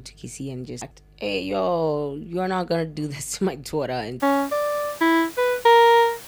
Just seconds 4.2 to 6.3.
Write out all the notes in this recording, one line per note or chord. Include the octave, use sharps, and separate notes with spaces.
C#4
D5
E4
B4
A#4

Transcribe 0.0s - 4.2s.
to Kisii and just hey yo you're not gonna do this to my daughter and